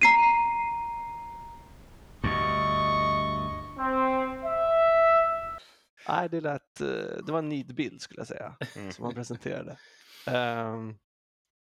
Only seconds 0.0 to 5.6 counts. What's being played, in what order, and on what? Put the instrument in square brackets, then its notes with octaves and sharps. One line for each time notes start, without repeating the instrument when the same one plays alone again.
[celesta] A#5 C7 D#7
[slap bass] D2 G2 [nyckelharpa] D#5 C#6
[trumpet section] C4
E5